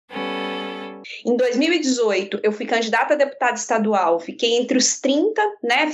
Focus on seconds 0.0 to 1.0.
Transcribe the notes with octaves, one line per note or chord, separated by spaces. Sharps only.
G3 B3 C#4 A4